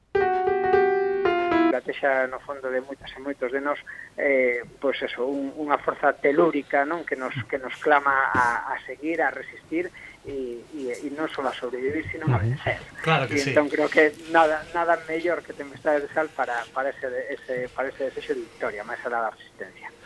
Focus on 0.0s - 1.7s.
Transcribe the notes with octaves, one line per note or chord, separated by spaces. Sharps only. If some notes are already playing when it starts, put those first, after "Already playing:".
G4
F#4
G4
F#4
G4
F4
E4